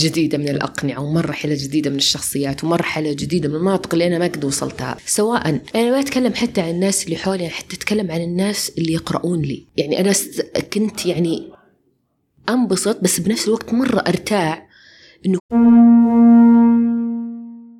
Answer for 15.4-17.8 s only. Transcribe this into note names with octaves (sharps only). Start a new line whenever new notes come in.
A#3
A#3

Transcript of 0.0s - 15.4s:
جديدة من الأقنعة ومرحلة جديدة من الشخصيات ومرحلة جديدة من المناطق اللي أنا ما قد وصلتها. سواء أنا ما أتكلم حتى عن الناس اللي حولي أنا حتى أتكلم عن الناس اللي يقرؤون لي. يعني أنا كنت يعني انبسط بس بنفس الوقت مرة أرتاع إنه